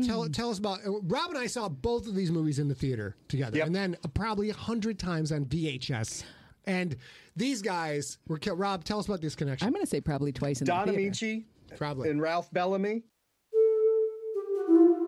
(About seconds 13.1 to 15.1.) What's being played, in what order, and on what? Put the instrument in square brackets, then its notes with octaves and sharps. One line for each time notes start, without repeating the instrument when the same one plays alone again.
[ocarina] A4
G4
F#4
E4
F4